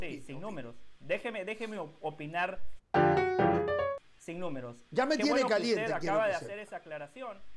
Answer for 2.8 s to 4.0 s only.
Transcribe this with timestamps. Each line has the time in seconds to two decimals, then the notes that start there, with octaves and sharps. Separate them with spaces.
2.94 F2 D3 F3 G4
3.17 F#4
3.39 F2 C#3 E3 G3 G4
3.53 G#4
3.68 D5
3.79 C#5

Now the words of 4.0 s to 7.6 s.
sin números. Ya me tiene caliente. usted acaba de hacer esa aclaración,